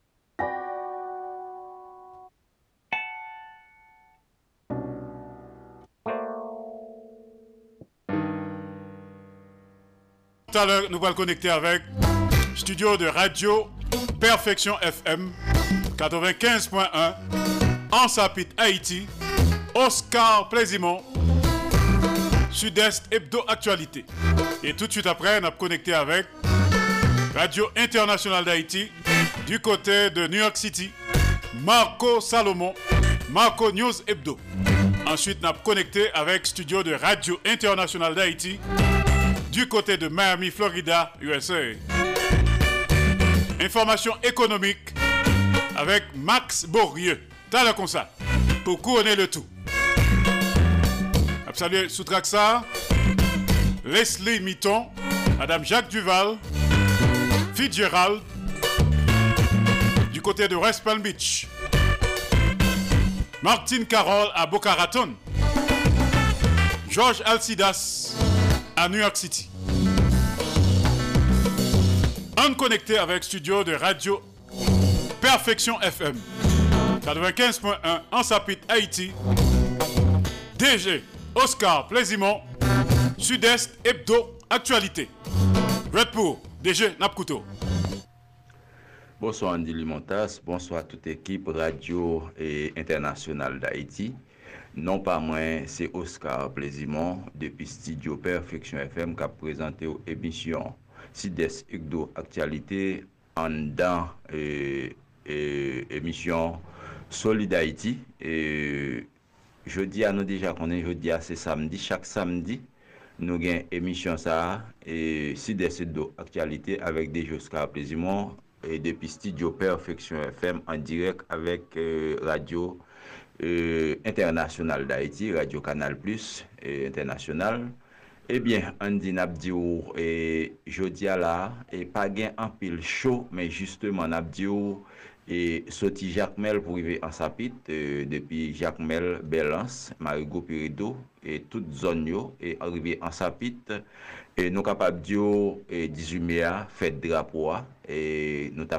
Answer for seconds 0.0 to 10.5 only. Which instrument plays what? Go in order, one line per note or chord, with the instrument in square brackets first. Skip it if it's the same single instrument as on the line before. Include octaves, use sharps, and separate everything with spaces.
[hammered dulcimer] F#4 B5 [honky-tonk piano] D5 G5 A#6
[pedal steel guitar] F#5 A5
[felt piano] C2 B2 C#4 D4
[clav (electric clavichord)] A3 A#3 F#4 C5 D5
[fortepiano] G2 D#3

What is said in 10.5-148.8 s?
tout à l'heure, nous allons connecter avec studio de radio Perfection FM 95.1 en Sapit Haïti, Oscar Plaisimont, Sud-Est Hebdo Actualité. Et tout de suite après, nous allons connecter avec Radio Internationale d'Haïti du côté de New York City, Marco Salomon, Marco News Hebdo. Ensuite, nous allons connecter avec studio de Radio Internationale d'Haïti du côté de Miami, Florida, USA. Information économique avec Max Bourrieux. T'as le ça. Pour couronner le tout. Salut Soutraxa, Leslie Mitton, Madame Jacques Duval, Fitzgerald, du côté de West Palm Beach. Martine Carole à Boca Raton. Georges Alcidas à New York City. On connecté avec studio de radio Perfection FM 95.1 en Sapit Haïti. DG Oscar Plaisimont Sud-Est Hebdo Actualité. Red DG Napkuto. Bonsoir Andy Limontas, bonsoir tout ekip radio et international d'Haïti. Non pa mwen, se Oscar Plezimon depi Studio Perfection FM ka prezante ou emisyon Sides Ukdo Aktualite an dan e, euh, e, euh, emisyon Solid Haïti. E, jodi an nou deja konen, jodi an se samdi, chak samdi nou gen emisyon sa e Sides Ukdo Aktualite avek deje Oscar Plezimon et depuis Studio Perfection FM en direct avec euh, Radio euh, Internationale d'Haïti, Radio Canal Plus et International. Eh bien, an di nap di ou, e jodia la, e pa gen an pil show, men justeman nap di ou, e soti Jacquemel pou rive an sapit, euh, e, depi Jacquemel, Belans, Marigo Pirido, e tout zon yo, e rive an sapit, e nou kapap di ou, e 18 mea, fèt drapoa, e, nou ta